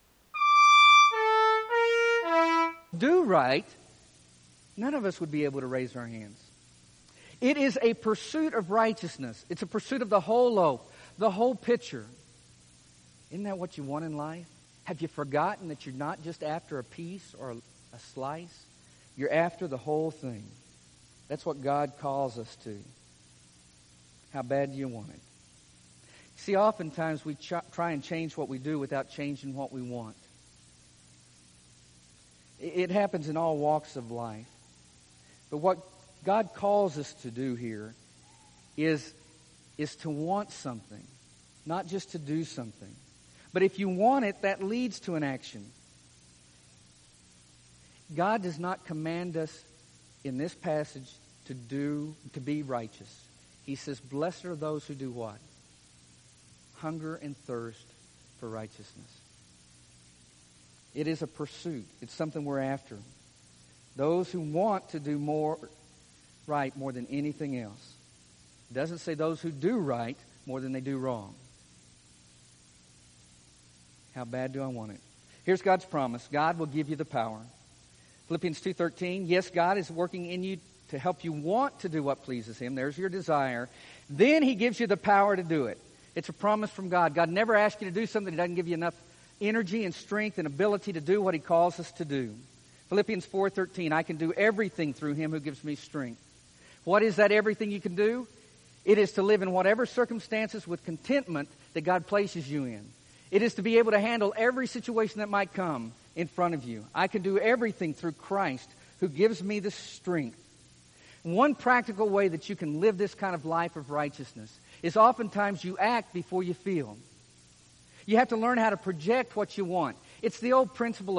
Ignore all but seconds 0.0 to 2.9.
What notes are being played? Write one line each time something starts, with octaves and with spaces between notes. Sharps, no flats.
D6
A4
A#4
E4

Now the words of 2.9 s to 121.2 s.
do right? None of us would be able to raise our hands. It is a pursuit of righteousness. It's a pursuit of the whole loaf, the whole picture. Isn't that what you want in life? Have you forgotten that you're not just after a piece or a slice? You're after the whole thing. That's what God calls us to. How bad do you want it? See, oftentimes we ch- try and change what we do without changing what we want. It happens in all walks of life. But what God calls us to do here is, is to want something, not just to do something. But if you want it, that leads to an action. God does not command us in this passage to do, to be righteous. He says, blessed are those who do what? hunger and thirst for righteousness. It is a pursuit. It's something we're after. Those who want to do more right more than anything else. It doesn't say those who do right more than they do wrong. How bad do I want it? Here's God's promise. God will give you the power. Philippians 2:13, yes, God is working in you to help you want to do what pleases him. There's your desire. Then he gives you the power to do it. It's a promise from God. God never asks you to do something He doesn't give you enough energy and strength and ability to do what He calls us to do. Philippians 4.13, I can do everything through Him who gives me strength. What is that everything you can do? It is to live in whatever circumstances with contentment that God places you in. It is to be able to handle every situation that might come in front of you. I can do everything through Christ who gives me the strength. One practical way that you can live this kind of life of righteousness is oftentimes you act before you feel. You have to learn how to project what you want. It's the old principle